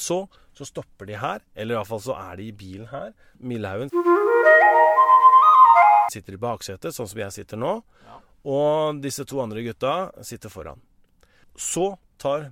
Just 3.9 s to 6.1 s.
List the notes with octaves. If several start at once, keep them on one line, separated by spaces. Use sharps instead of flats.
F4
F4
G#4
A#4
D#5
G#5
A#5
C6
C6
C6
C6
D#6
C6
A#5
F5
G#5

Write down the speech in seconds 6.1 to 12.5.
sitter i baksetet, sånn som jeg sitter nå, Ja. og disse to andre gutta sitter foran. Så tar